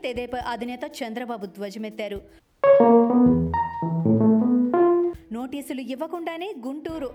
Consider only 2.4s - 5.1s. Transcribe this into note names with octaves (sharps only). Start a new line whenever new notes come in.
C#5
A#3
B3
E2
A#5
E3
A2
A3
B3
F4